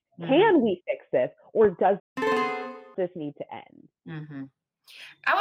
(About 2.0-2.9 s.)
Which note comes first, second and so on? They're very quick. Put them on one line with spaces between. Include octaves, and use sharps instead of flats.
C4 A4 C5 B3 G#4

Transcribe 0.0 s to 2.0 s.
Mhm. Can we fix this or does